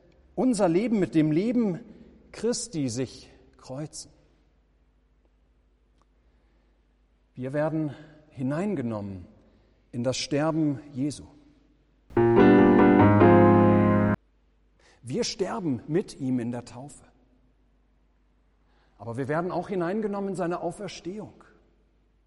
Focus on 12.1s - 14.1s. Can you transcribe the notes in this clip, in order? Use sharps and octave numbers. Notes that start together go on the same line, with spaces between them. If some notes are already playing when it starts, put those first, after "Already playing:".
A#2
G3 B3 D4
A#2
G3 B3 D4
G#2
F3 G#3 C4 F4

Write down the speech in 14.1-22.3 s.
Wir sterben mit ihm in der Taufe. Aber wir werden auch hineingenommen in seine Auferstehung.